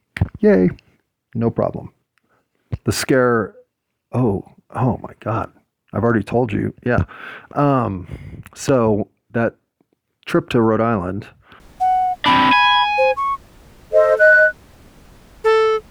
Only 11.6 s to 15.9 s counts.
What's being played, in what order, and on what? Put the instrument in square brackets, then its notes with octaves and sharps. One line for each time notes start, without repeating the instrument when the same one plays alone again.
[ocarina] F#5
[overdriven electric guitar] C4 D4 [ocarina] B5
[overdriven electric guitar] G#5
[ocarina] C5
C#6
[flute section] A4 C5 D#5
D#5 F#6
[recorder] A4